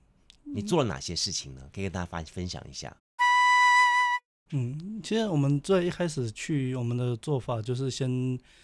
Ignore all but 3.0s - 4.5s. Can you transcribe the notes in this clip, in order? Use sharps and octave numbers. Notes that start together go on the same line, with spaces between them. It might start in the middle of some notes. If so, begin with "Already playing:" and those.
B5